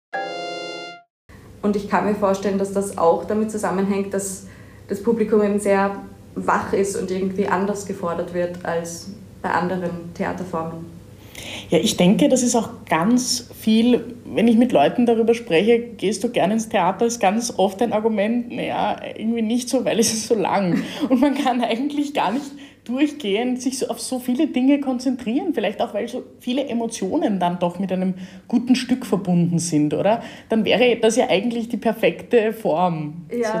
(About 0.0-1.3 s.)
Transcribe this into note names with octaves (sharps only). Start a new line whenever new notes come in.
C#3 E3 F3 D5 F5 G5 G#6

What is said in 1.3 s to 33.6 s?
Und ich kann mir vorstellen, dass das auch damit zusammenhängt, dass das Publikum eben sehr wach ist und irgendwie anders gefordert wird als bei anderen Theaterformen. Ja, ich denke, das ist auch ganz viel, wenn ich mit Leuten darüber spreche, gehst du gerne ins Theater, ist ganz oft ein Argument, naja, irgendwie nicht so, weil es ist so lang. Und man kann eigentlich gar nicht durchgehend sich so auf so viele Dinge konzentrieren, vielleicht auch, weil so viele Emotionen dann doch mit einem guten Stück verbunden sind, oder? Dann wäre das ja eigentlich die perfekte Form, ja.